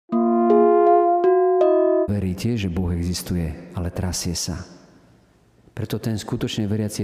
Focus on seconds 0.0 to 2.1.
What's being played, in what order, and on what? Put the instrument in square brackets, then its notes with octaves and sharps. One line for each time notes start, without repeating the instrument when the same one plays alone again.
[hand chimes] A#3 [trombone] F4
[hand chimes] G#4
F5
F#4
[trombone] E4 [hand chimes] D#5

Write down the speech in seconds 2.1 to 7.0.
verí tiež, že Boh existuje, ale trasie sa. Preto ten skutočne veriaci